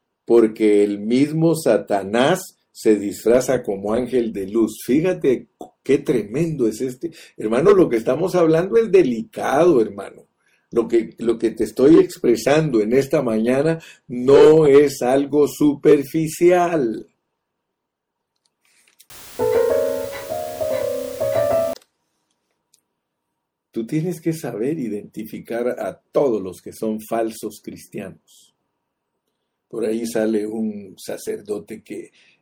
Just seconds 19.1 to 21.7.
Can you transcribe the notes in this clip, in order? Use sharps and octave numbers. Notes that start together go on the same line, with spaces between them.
A4 B4
A#4 C5
C#5 D#5
D#5 F5
C#5 D#5
C5 D5
B4 C#5
C#5 D#5
D5 E5
D5 E5